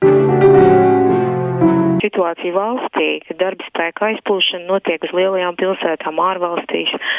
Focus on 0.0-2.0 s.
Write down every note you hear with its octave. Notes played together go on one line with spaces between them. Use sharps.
C#3 E3 A3 D4 G4
F#4
G4
A2 F3 G#3 C#4 F#4
C3 F3 A3
C#3 F#3 A3 E4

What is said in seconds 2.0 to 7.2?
situāciju valstī, ka darba spēka aizplūšana notiek uz lielajām pilsētām ārvalstīs.